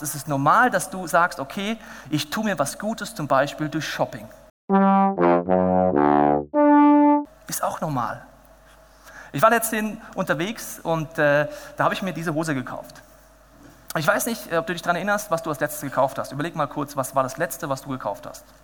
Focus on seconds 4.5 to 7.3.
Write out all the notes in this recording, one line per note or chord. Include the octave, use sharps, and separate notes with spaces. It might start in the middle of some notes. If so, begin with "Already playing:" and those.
G3
F2
F#2
D2
D4